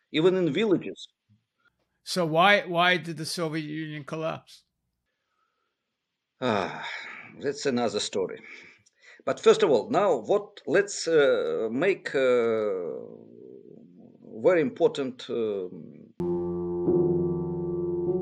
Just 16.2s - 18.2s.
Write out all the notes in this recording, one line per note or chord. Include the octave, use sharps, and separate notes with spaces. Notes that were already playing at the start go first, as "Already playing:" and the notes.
Already playing: F2 F3
F2 D#3 F#3
F#3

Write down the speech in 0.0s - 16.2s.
even in villages. So why why did the Soviet Union collapse? Ah, that's another story. But first of all, now what? Let's uh, make uh, very important um,